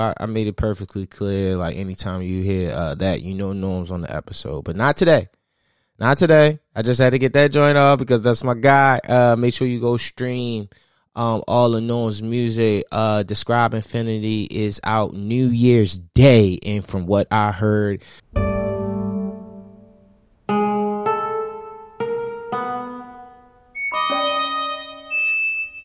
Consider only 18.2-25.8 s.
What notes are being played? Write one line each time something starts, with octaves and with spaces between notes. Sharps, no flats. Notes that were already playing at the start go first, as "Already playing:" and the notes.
G#2 G3 A3 D5
G#3
A4
A#4
B3
C#7
D#5 B5 D6
C#4 D5 G5
E7